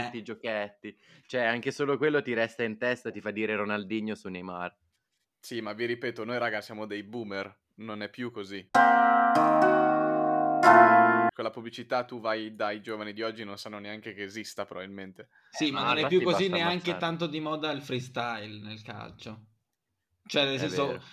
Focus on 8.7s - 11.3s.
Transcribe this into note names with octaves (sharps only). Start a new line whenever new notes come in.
A#3 C4 G4 F#5
D#3
F#4
A#2 A3 E4 F4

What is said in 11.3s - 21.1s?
Con la pubblicità tu vai dai giovani di oggi non sanno neanche che esista probabilmente. Sì, eh, ma, ma non è più così neanche ammazzare. tanto di moda il freestyle nel calcio. Cioè, nel è senso, vero.